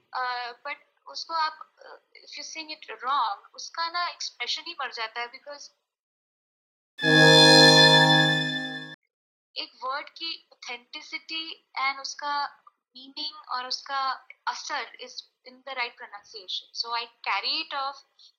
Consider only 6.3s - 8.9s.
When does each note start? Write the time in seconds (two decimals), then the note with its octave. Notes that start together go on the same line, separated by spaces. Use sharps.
7.04 D#3 C4 G#5 A6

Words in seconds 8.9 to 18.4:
एक वर्ड की ऑथेंटिसिटी एंड उसका मीनिंग और उसका असर is in the right pronunciation so I carry it off